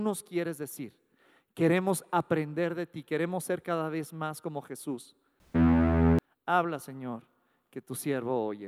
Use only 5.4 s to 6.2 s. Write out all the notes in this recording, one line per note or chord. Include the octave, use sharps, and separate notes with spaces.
E2